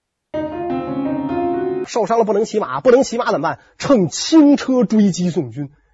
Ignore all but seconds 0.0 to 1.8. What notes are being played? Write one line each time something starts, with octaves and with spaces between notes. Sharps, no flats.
D#4
F4
C4
C#4
D#4
F4
F#4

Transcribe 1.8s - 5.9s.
受伤了不能骑马，不能骑马怎么办？乘轻车追击宋军。